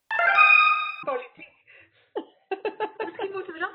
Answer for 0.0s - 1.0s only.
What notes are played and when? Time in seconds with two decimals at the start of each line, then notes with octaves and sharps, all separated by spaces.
0.11 A5
0.19 F5
0.27 G5
0.35 D#6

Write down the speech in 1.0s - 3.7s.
politiek. Misschien moeten we dat